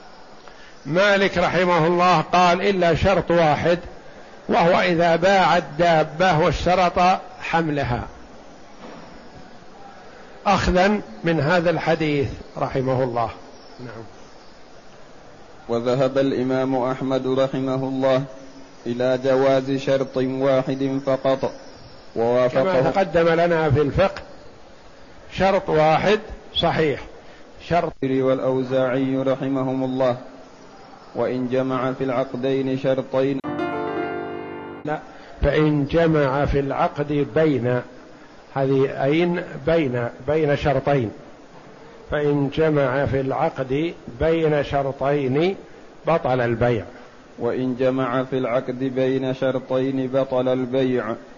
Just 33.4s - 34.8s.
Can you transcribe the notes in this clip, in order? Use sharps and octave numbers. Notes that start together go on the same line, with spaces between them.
G1 F2 D3 D4
F4
A4
G4
F4
G4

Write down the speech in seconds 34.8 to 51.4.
لا فإن جمع في العقد بين هذه أين؟ بين بين شرطين. فإن جمع في العقد بين شرطين بطل البيع. وإن جمع في العقد بين شرطين بطل البيع.